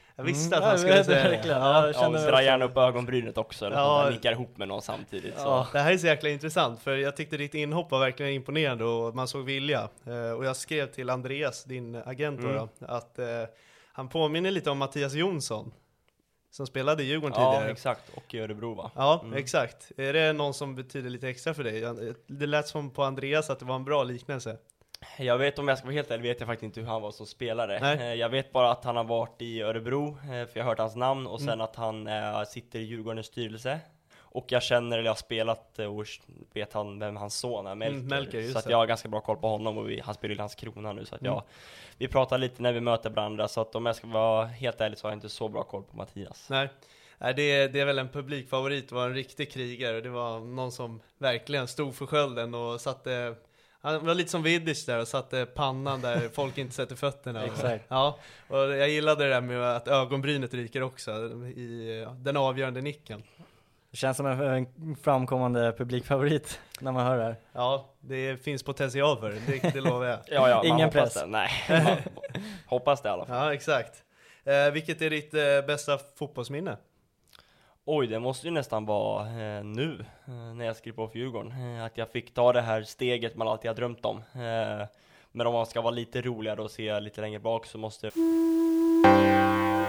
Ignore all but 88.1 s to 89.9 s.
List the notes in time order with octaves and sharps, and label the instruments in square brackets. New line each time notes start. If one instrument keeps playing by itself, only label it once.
[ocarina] E4
[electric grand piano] G2 C5 G5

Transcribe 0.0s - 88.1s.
Jag visste Mm, att han ja, skulle säga det. Ja, jag Ja, känner dra också- gärna upp ögonbrynet också, eller Ja. att man nickar ihop med någon samtidigt. Så. Ja. Det här är så jäkla intressant för jag tyckte ditt inhopp var verkligen imponerande och man såg vilja. Eh, och jag skrev till Andreas, din agent Mm. då att eh, han påminner lite om Mattias Jonsson. Som spelade i Djurgården Ja, tidigare. exakt. Och i Örebro va? Ja, Mm. exakt. Är det någon som betyder lite extra för dig? Det lät som på Andreas att det var en bra liknelse. Jag vet om jag ska vara helt ärlig vet jag faktiskt inte hur han var som spelare. Nej. Eh, Jag vet bara att han har varit i Örebro, eh, för jag har hört hans namn, och sen Mm. att han eh, sitter i Djurgårdens styrelse. Och jag känner, eller jag har spelat och vet han vem hans son är, Melker. Mm, Melker, så att jag har ganska bra koll på honom och vi, han spelar i Landskrona nu så att jag, Mm. vi pratar lite när vi möter varandra så att om jag ska vara helt ärlig så har jag inte så bra koll på Mattias. Nej, Nej det, är, det är väl en publikfavorit, det var en riktig krigare. Det var någon som verkligen stod för skölden och satte han var lite som Vidic där och satte pannan där folk inte sätter fötterna. Exakt. Ja, och jag gillade det där med att ögonbrynet ryker också i den avgörande nicken. Det känns som en, framkommande publikfavorit när man hör det här. Ja, det finns potential för det, det, det lovar jag. Ja, ja, Ingen hoppas press. Det. Nej, man hoppas det i alla fall. Ja, exakt. Eh, vilket är ditt eh, bästa fotbollsminne? Oj, det måste ju nästan vara eh, nu, eh, när jag skrev på för Djurgården. Eh, att jag fick ta det här steget man alltid har drömt om. Eh, men om man ska vara lite roligare och se lite längre bak så måste det